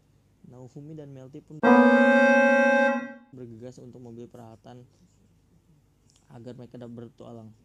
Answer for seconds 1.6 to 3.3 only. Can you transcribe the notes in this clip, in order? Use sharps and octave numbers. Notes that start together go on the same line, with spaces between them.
A#3 B3 C#4 C5